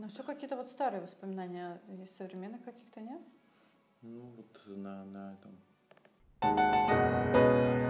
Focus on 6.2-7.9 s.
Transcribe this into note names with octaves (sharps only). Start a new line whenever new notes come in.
D#2 D#3 G#3 F#5 A5
F#5 A5
F#5 A5
F#1 E2 B2 G#3 D#5 F#5
C#2 B2 G#3 C#4 B4 D#5